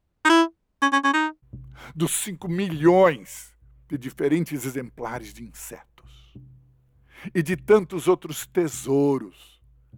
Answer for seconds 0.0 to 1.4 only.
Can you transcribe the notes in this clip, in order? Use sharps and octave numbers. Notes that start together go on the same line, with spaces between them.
D#4
E4
C#4
C#4
C#4
D#4